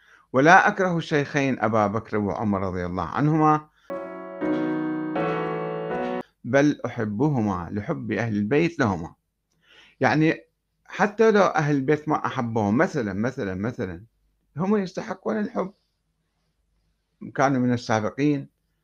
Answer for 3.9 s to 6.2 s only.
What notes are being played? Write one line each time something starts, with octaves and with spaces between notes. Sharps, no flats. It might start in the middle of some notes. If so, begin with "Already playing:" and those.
Already playing: F#3 C#4 E4
D#3 F#3 B3 D#4
E3 A3 C#4 F#4
F#3 B3 F#4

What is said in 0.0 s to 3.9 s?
ولا أكره الشيخين أبا بكر وعمر رضي الله عنهما